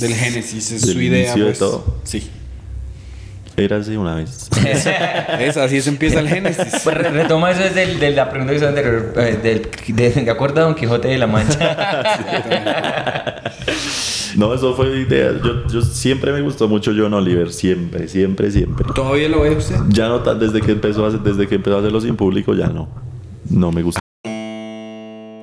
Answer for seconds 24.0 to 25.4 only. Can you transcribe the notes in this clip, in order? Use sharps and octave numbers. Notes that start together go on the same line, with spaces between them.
A2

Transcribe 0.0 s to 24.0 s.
Del génesis, es Del su idea, inicio de pues. todo. Sí. Era así una vez. Es así eso empieza el génesis. Pues re- retoma eso desde el- de la pregunta que hizo anterior, eh, del, de, de acuerdo a Don Quijote de la Mancha. No, eso fue idea. Yo, yo siempre me gustó mucho John Oliver. Siempre, siempre, siempre. ¿Todavía lo ve usted? Ya no tan, desde que empezó a hacer, desde que empezó a hacerlo sin público, ya no. No me gusta.